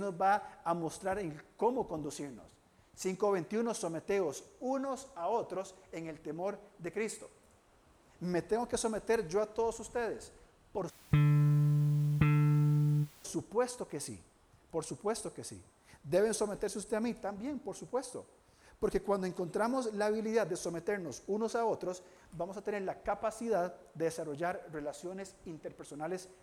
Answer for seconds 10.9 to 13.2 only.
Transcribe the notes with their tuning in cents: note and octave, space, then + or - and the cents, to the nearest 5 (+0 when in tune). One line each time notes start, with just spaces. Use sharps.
D3 +5
D3 +15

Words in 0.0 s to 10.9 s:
nos va a mostrar en cómo conducirnos. 5.21, someteos unos a otros en el temor de Cristo. ¿Me tengo que someter yo a todos ustedes? Por